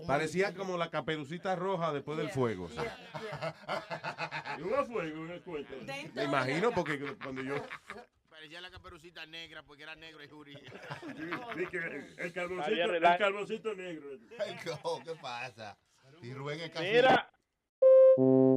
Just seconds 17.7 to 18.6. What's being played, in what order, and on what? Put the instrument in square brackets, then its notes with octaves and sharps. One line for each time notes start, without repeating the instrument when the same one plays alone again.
[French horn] C5
C3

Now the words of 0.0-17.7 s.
Parecía como la caperucita roja después del fuego. sí. Y un fuego en el cuento. Me imagino porque cuando yo... Parecía la caperucita negra porque era negro y que el, Había el relax. carboncito negro. Ay, co, ¿qué pasa? Y Rubén es casi... Mira.